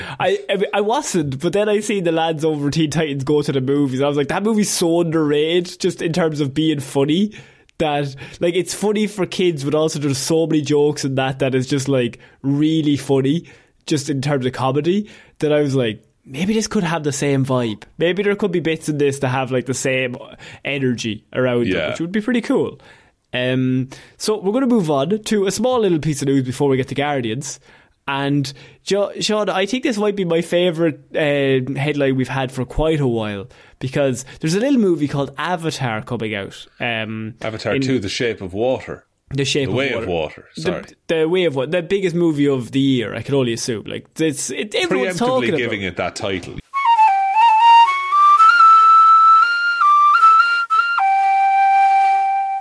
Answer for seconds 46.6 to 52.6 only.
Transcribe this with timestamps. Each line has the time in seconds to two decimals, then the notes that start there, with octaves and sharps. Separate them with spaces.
46.74 C#6
46.85 A#5
46.96 A5
47.07 G5
47.34 A5
47.41 A#5
47.48 A5
47.60 A#5
47.86 C#6
48.12 D6
48.38 E6
48.49 F6
48.59 E6
49.42 F6
49.81 D6
50.14 F6
50.20 E6
50.39 F6
50.70 E6
50.78 F6
50.98 G5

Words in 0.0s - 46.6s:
I, I I wasn't, but then I seen the lads over Teen Titans go to the movies. I was like, that movie's so underrated, just in terms of being funny. That like it's funny for kids, but also there's so many jokes in that that is just like really funny, just in terms of comedy. That I was like, maybe this could have the same vibe. Maybe there could be bits in this to have like the same energy around it, Yeah. which would be pretty cool. Um, so we're going to move on to a small little piece of news before we get to Guardians. And jo- Sean, I think this might be my favourite uh, headline we've had for quite a while because there's a little movie called Avatar coming out. Um, Avatar in Two: The Shape of Water. The Shape The of Way Water. of Water. Sorry. The, the Way of Water, the biggest movie of the year, I can only assume. Like it's it, everyone's talking about. giving it that title.